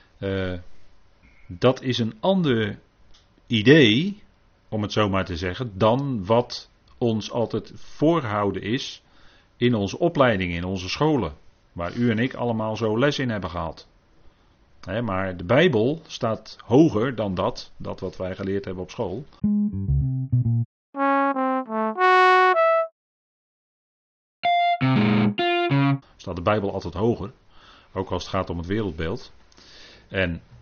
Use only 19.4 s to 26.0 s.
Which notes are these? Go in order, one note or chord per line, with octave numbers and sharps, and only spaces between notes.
G#3
G2
C#2
C3
B2
A#2
C#4
C4
A3
F#4
E5
F5
C3
A#2 G#3
F4
C#3